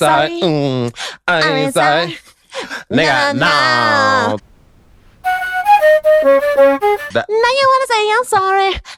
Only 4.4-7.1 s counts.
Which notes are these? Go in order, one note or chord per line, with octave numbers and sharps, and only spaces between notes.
F#5
F#5
G#5
D#5
D#5
C#4
D5
C#4
G#4
D5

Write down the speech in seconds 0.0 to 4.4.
sorry. Mm, I ain't ain't sorry. Nigga, no.